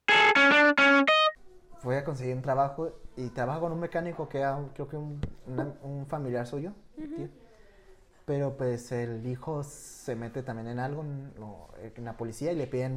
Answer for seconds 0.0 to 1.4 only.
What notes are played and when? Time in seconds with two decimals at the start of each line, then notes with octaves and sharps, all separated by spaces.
0.09 G#4 A4
0.36 C#4
0.51 D4
0.78 C#4
1.08 D#5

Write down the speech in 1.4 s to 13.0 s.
Voy a conseguir un trabajo y trabajo con un mecánico que era, creo que un, un familiar suyo, Pero pues el hijo se mete también en algo, en, la policía, y le piden